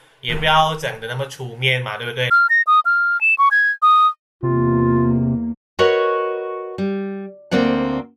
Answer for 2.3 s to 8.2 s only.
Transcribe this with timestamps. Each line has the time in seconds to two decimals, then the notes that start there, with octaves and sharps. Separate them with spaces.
2.31 F6
2.50 A#6
2.67 D#6
2.85 F6
3.21 E7
3.38 C#6
3.51 G#6
3.82 D#6
4.43 E2 C3 A#3 F4
5.79 F#4 A#4 B4 C#5 D#5 F#5
6.78 G3
7.51 D2 A#3 C4 D5 F#5